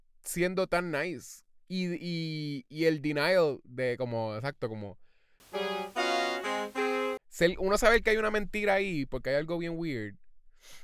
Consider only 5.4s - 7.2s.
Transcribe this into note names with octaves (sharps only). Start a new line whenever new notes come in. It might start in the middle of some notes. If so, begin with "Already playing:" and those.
F#3 G3 G#4
B3 C#4 F4 F#4 D#5 F5
G#3 C4
C4 G#4